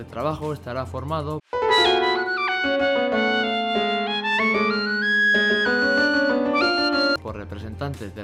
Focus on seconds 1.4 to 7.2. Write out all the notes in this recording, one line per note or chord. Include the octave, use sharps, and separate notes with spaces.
B4
A4
G#4 B5
F4
F#4 G#5
B5
F#6
F#6
D6
F#5
C#4
C#4 F#5
B3
A3 F#5
F5
G#3
G#5
A5
A3 C#6
G#3 D6
F6
F#6
G#6
G#3
G#3
B3 F#6
C#4
D4
C#4
B3
D4
D6
F4 F6
D4
C#4 F6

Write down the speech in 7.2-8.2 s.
por representantes de